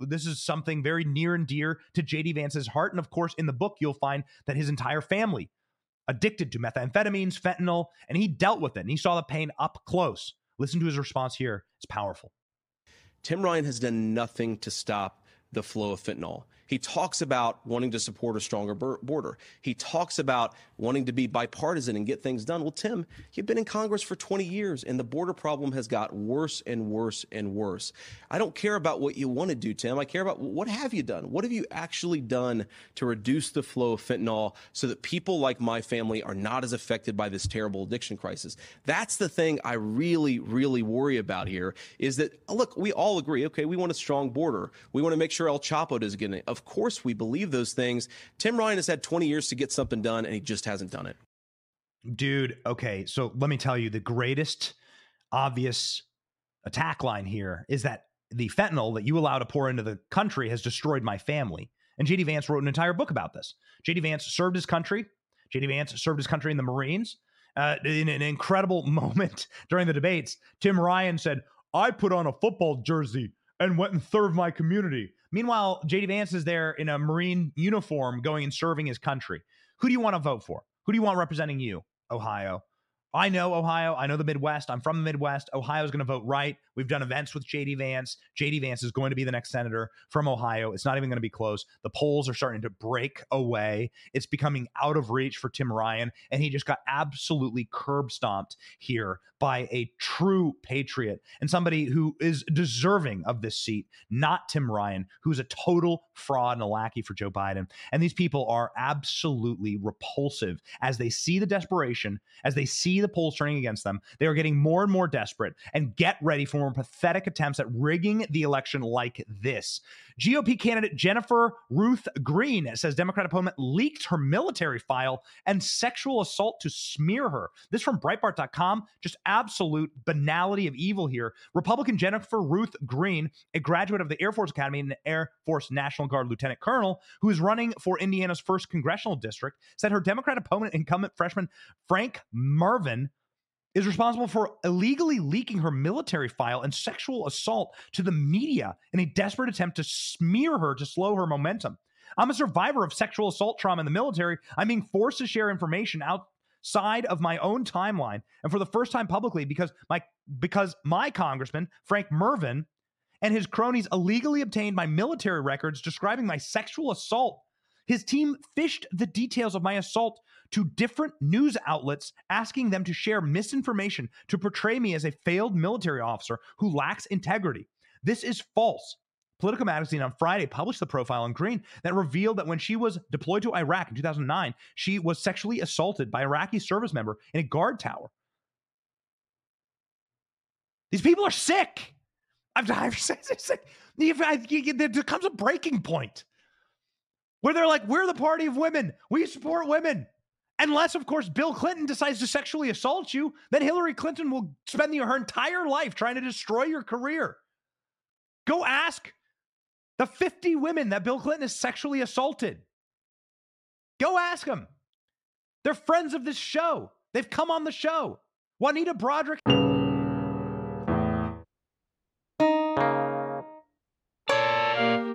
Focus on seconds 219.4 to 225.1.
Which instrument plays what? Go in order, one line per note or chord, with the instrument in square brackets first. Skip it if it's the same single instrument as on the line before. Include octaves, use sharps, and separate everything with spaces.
[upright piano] D#1 C#3 B4 F7
E2 A2
[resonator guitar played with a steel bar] D#4
[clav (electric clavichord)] C#3 A#3
[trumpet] A4 [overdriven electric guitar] A#4 D5 [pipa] C#5
[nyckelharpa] A#3 G4 [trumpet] F5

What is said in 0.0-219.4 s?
this is something very near and dear to JD Vance's heart. And of course, in the book, you'll find that his entire family addicted to methamphetamines, fentanyl, and he dealt with it and he saw the pain up close. Listen to his response here. It's powerful. Tim Ryan has done nothing to stop the flow of fentanyl. He talks about wanting to support a stronger border. He talks about wanting to be bipartisan and get things done. Well, Tim, you've been in Congress for 20 years and the border problem has got worse and worse and worse. I don't care about what you want to do, Tim. I care about what have you done? What have you actually done to reduce the flow of fentanyl so that people like my family are not as affected by this terrible addiction crisis? That's the thing I really, really worry about here is that, look, we all agree, okay, we want a strong border. We want to make sure El Chapo doesn't get. Of course, we believe those things. Tim Ryan has had 20 years to get something done, and he just hasn't done it. Dude, okay. So let me tell you the greatest obvious attack line here is that the fentanyl that you allow to pour into the country has destroyed my family. And JD Vance wrote an entire book about this. JD Vance served his country. JD Vance served his country in the Marines. Uh, in an incredible moment during the debates, Tim Ryan said, I put on a football jersey and went and served my community. Meanwhile, JD Vance is there in a Marine uniform going and serving his country. Who do you want to vote for? Who do you want representing you? Ohio. I know Ohio. I know the Midwest. I'm from the Midwest. Ohio's going to vote right. We've done events with JD Vance. JD Vance is going to be the next senator from Ohio. It's not even going to be close. The polls are starting to break away. It's becoming out of reach for Tim Ryan. And he just got absolutely curb stomped here by a true patriot and somebody who is deserving of this seat, not Tim Ryan, who's a total fraud and a lackey for Joe Biden. And these people are absolutely repulsive as they see the desperation, as they see see the polls turning against them. They are getting more and more desperate. And get ready for more pathetic attempts at rigging the election like this. GOP candidate Jennifer Ruth Green says Democrat opponent leaked her military file and sexual assault to smear her. This from Breitbart.com. Just absolute banality of evil here. Republican Jennifer Ruth Green, a graduate of the Air Force Academy and Air Force National Guard Lieutenant Colonel, who is running for Indiana's first congressional district, said her Democrat opponent, incumbent freshman Frank Is responsible for illegally leaking her military file and sexual assault to the media in a desperate attempt to smear her to slow her momentum. I'm a survivor of sexual assault trauma in the military. I'm being forced to share information outside of my own timeline and for the first time publicly because my because my congressman Frank Mrvan and his cronies illegally obtained my military records describing my sexual assault his team fished the details of my assault to different news outlets, asking them to share misinformation to portray me as a failed military officer who lacks integrity. This is false. Politico magazine on Friday published the profile on Green that revealed that when she was deployed to Iraq in 2009, she was sexually assaulted by Iraqi service member in a guard tower. These people are sick. I've, I've said sick. There comes a breaking point where they're like, we're the party of women. We support women. Unless, of course, Bill Clinton decides to sexually assault you, then Hillary Clinton will spend her entire life trying to destroy your career. Go ask the 50 women that Bill Clinton has sexually assaulted. Go ask them. They're friends of this show. They've come on the show. Juanita Broaddrick